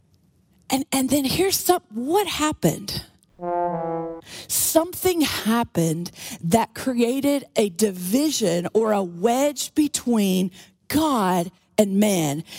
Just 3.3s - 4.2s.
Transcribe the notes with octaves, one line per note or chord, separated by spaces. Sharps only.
F3
E3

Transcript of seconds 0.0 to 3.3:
And, and then here's some, what happened?